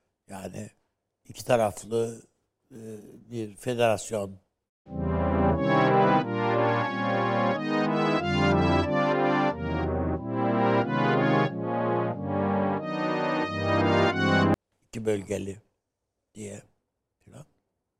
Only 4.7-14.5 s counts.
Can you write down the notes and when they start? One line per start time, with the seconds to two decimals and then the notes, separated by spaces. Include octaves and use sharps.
4.88 E2 C#3 E3 G3 C4
5.53 C3 D#3 G3 C4 C#4 E4 C#5
5.87 B3 B4
6.20 A#2 G3 A#3 D4 F4 A#4
6.52 C#4 C#5
6.85 A#2 G3 C4 F4
7.51 D#3 G#3 B3 D#4 D#5
7.84 E4 E5
8.17 F2 D3 G3 F4 F5
8.49 E4 E5
8.82 D3 G3 C4 D4 F4 D5
9.15 D4 D5
9.48 E2 C3 D#3 F#3 A#3 A#4
10.15 A#2 G3 C4 E4
10.47 A#3 A#4
10.79 C3 D#3 G#3 B3 C#4 F4 B4
11.13 C#4 C#5
11.46 A#2 F3 G#3 C#4
12.11 G2 D3 G3 A#3 C#4
12.77 D#3 F#3 B3 D4 D#4 D#5
13.43 G2 E3 G3 A#3 D#4
13.76 F4 F5
14.08 G2 E3 G#3 C4 F#4 F#5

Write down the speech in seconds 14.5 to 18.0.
iki bölgeli diye filan.